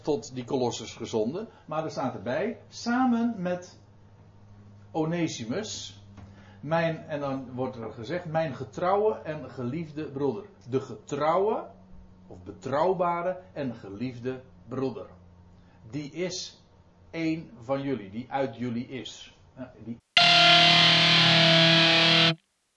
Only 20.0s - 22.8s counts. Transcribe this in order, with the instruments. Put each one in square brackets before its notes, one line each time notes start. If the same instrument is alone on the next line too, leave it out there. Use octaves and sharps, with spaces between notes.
[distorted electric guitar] E3 F5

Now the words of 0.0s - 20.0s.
tot die kolossus gezonden, maar er staat erbij, samen met Onesimus, mijn, en dan wordt er gezegd, mijn getrouwe en geliefde broeder. De getrouwe, of betrouwbare en geliefde broeder. Die is één van jullie, die uit jullie is. Die